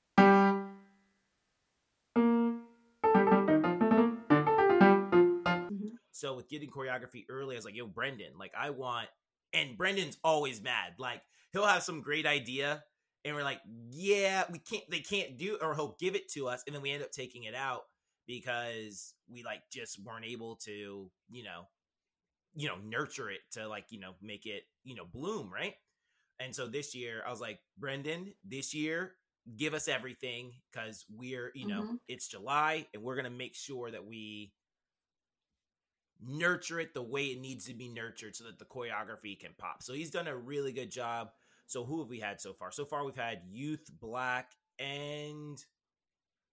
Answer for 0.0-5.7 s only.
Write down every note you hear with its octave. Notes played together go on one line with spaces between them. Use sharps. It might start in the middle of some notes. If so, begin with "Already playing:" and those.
G3 G4
A#3
A4
G3 G4
A4
G3 G4
D#3 D#4
F3 F4
A3
A3
A#3
D3 D4
A4
G4
F4
G3 G4
F3 F4
F3 F4